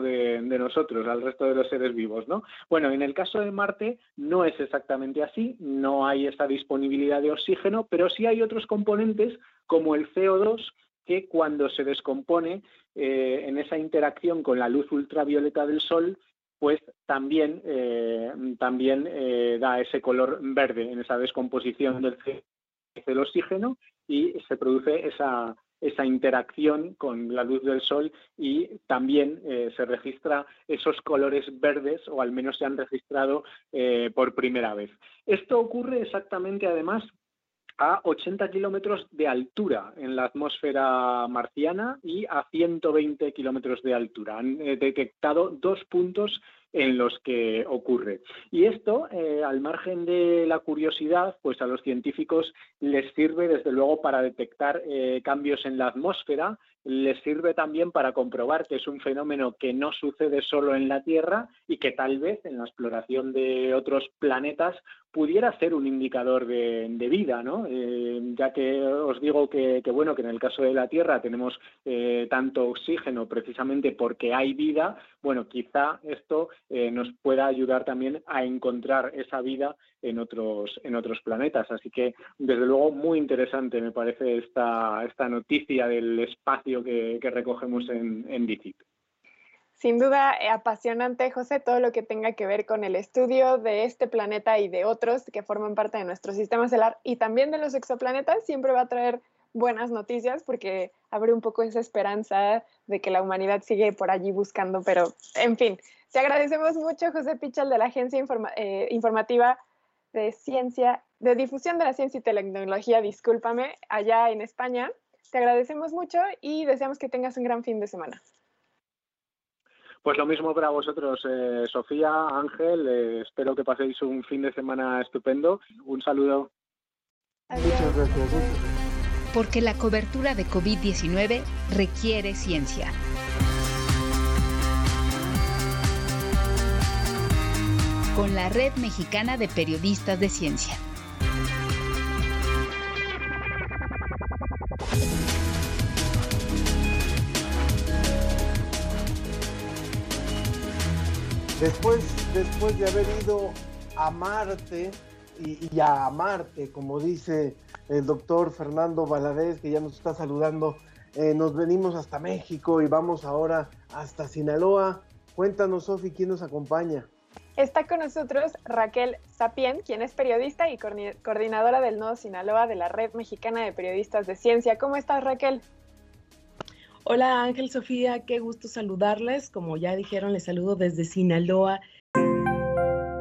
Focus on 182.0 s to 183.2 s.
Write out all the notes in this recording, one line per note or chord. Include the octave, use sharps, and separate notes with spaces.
D2 C3 F3 C5
G5
F5